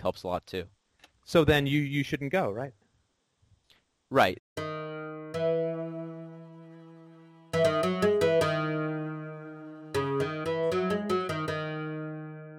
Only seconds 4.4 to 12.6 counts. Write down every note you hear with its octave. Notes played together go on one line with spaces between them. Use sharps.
D#3
E3
E3
D#3
F#3
G#3
E3
D#3
C#3
D#3
E3
F#3
G#3
F#3
D#3
D#3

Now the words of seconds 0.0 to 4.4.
helps a lot too. So then you, you shouldn't go, right? Right.